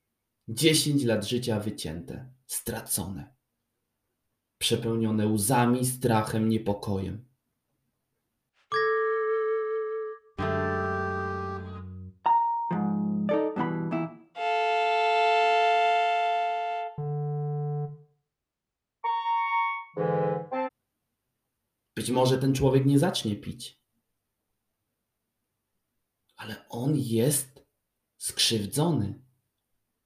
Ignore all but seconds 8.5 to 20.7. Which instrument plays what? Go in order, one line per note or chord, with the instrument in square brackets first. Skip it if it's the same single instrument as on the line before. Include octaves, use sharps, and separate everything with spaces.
[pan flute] A4 [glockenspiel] D6 G#6 A#6
[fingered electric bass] F#2 [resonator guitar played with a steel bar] D3 G#3 A3 [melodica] G4
[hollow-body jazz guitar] A#5
G#2 F3
D#4 A4 D5
G2 B2 E3 B5
E2 A#2 E4
[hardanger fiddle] A4 F5
[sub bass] D3
[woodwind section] A#5 C#6
G#2 D3 E3
C4 A5